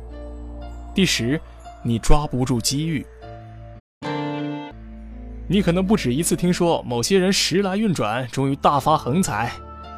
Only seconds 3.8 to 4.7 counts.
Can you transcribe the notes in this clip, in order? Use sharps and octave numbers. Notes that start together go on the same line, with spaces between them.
D3 A#3 C4 D4 D5 A5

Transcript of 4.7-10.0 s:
你可能不止一次听说某些人时来运转，终于大发横财。